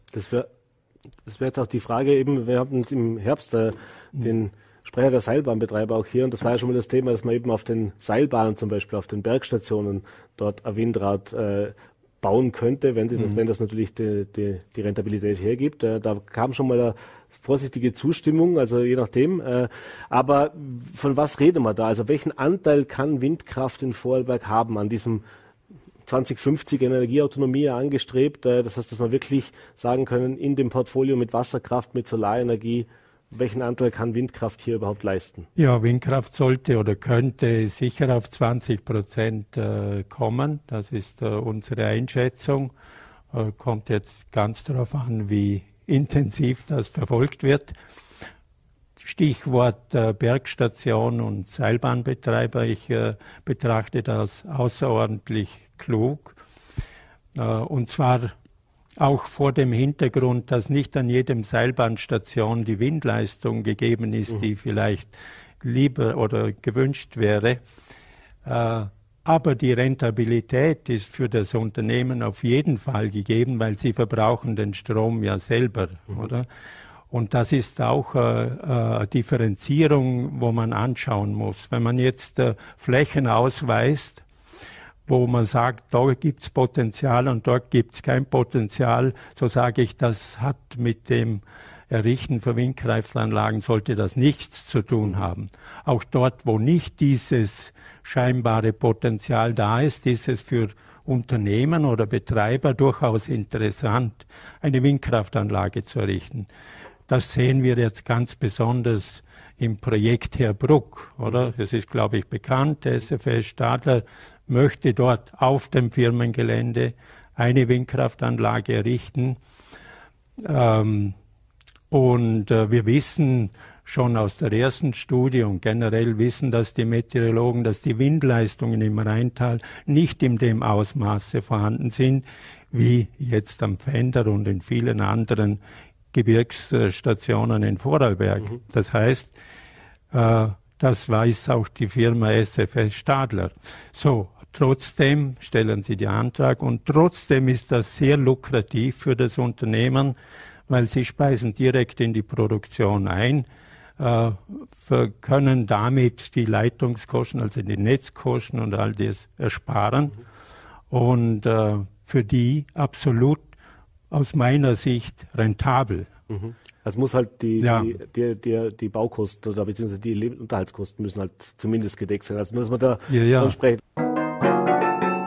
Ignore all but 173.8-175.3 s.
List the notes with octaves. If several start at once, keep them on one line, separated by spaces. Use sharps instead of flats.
D#3 B3
D#4 C5
C#3 F#3 A#3 C#4 F4 G#4
F3 D4 F#4
F4 A4
F#3 C4 A4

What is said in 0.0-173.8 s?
Das wäre das wäre jetzt auch die Frage eben, wir hatten im Herbst äh, den Sprecher der Seilbahnbetreiber auch hier und das war ja schon mal das Thema, dass man eben auf den Seilbahnen zum Beispiel, auf den Bergstationen dort ein Windrad äh, bauen könnte, wenn, sie das, mhm. wenn das natürlich die, die, die Rentabilität hergibt. Äh, da kam schon mal eine vorsichtige Zustimmung, also je nachdem. Äh, aber von was reden wir da? Also welchen Anteil kann Windkraft in Vorarlberg haben an diesem 2050 Energieautonomie angestrebt? Äh, das heißt, dass wir wirklich sagen können, in dem Portfolio mit Wasserkraft, mit Solarenergie, welchen Anteil kann Windkraft hier überhaupt leisten? Ja, Windkraft sollte oder könnte sicher auf 20 Prozent äh, kommen. Das ist unsere Einschätzung. Kommt jetzt ganz darauf an, wie intensiv das verfolgt wird. Stichwort äh, Bergstation und Seilbahnbetreiber. Ich äh, betrachte das außerordentlich klug. Äh, und zwar auch vor dem Hintergrund, dass nicht an jedem Seilbahnstation die Windleistung gegeben ist, mhm. die vielleicht lieber oder gewünscht wäre. Aber die Rentabilität ist für das Unternehmen auf jeden Fall gegeben, weil sie verbrauchen den Strom ja selber, mhm. oder? Und das ist auch äh, äh, Differenzierung, wo man anschauen muss. Wenn man jetzt äh, Flächen ausweist, wo man sagt, da gibt's Potenzial und dort gibt's kein Potenzial, so sage ich, das hat mit dem Errichten für Windkraftanlagen sollte das nichts zu tun haben. Auch dort, wo nicht dieses scheinbare Potenzial da ist, ist es für Unternehmen oder Betreiber durchaus interessant, eine Windkraftanlage zu errichten. Das sehen wir jetzt ganz besonders im Projekt Herbruck, oder? Es ist, glaube ich, bekannt, der SFS Stadler möchte dort auf dem Firmengelände eine Windkraftanlage errichten. Ähm, und äh, wir wissen schon aus der ersten Studie und generell wissen das die Meteorologen, dass die Windleistungen im Rheintal nicht in dem Ausmaße vorhanden sind, wie jetzt am Fender und in vielen anderen Gebirgsstationen in Vorarlberg. Mhm. Das heißt, äh, das weiß auch die Firma SFS Stadler. So, Trotzdem stellen sie den Antrag und trotzdem ist das sehr lukrativ für das Unternehmen, weil sie speisen direkt in die Produktion ein, äh, können damit die Leitungskosten, also die Netzkosten und all das ersparen und äh, für die absolut aus meiner Sicht rentabel. Mhm. Es muss halt die, ja. die, die, die, die Baukosten oder beziehungsweise die Unterhaltskosten müssen halt zumindest gedeckt sein. Also dass man da ja, ja. spricht.